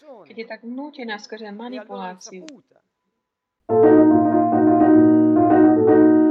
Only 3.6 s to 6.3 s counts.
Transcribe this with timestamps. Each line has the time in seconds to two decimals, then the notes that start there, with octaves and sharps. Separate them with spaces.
3.69 A#2 F4 A4
3.83 D#4 F#4
3.97 D#4
4.10 A#2 F4
4.25 D#4
4.32 F4
4.52 A#2 D#4 F#4
4.67 F4
4.80 D#4 F#4
4.94 A#2
5.36 A#2 F4
5.50 D#4 F#4
5.64 F#4
5.76 A#2 A4
5.87 D#4 F#4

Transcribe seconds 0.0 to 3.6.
keď je tak vnútená skrze manipuláciu